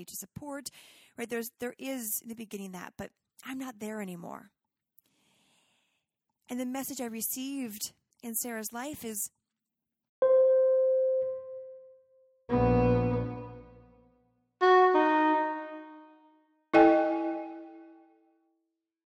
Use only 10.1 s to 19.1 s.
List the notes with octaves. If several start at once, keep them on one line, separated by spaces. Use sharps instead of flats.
C5
A#1 B3
F#4
D#4
E4 A4 D#5 G5 G#5